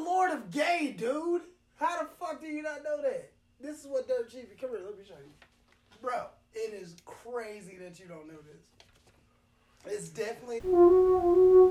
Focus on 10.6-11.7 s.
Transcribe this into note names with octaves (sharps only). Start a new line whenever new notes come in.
F#4
F4
F#4
F#4
F4
F#4
F#4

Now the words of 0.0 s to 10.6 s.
Lord of Gay, dude." How the fuck do you not know that? This is what Dirt Cheapy. Come here, let me show you, bro. It is crazy that you don't know this. It's definitely,